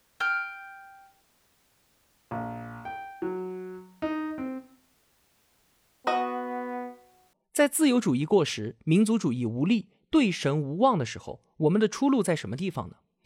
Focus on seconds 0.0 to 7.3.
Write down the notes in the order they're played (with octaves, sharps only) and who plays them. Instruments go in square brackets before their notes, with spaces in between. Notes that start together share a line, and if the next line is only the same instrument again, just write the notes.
[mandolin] G5 F6
[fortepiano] A#1
G5
F#3
D#4
C4
[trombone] B3 [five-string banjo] F#4 D#5